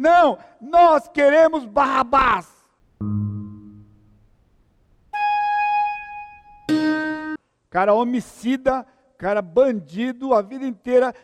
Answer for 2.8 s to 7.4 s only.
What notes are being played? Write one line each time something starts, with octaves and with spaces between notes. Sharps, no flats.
G#2
G#5
D#4